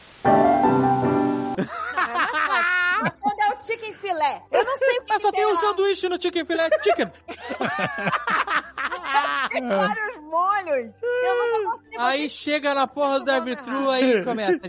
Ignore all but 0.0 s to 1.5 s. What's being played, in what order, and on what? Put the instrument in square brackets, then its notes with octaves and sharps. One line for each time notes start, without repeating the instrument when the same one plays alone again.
[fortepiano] B2 A3 D4 G4 D5 [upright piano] G5
[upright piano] E5
F5
G5
[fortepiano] C3 G3 B3 [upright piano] A5
[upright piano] G5
[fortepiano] B2 G3 D4